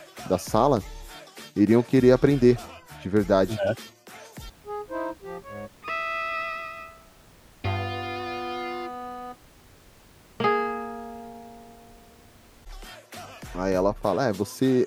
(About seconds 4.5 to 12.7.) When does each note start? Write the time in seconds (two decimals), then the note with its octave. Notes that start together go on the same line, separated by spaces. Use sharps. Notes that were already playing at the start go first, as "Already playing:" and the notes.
4.66 G#4
4.90 D#4 E4 C5
5.23 F3 G4
5.44 G#2 C#5
5.83 E5 D#6
7.65 G2 B3 F4
10.40 A#3 G#4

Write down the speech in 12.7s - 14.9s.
Aí ela fala: É, você.